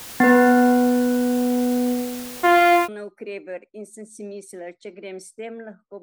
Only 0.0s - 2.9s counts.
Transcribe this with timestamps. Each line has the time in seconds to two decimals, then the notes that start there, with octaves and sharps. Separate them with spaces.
0.20 B3 B4
2.44 F4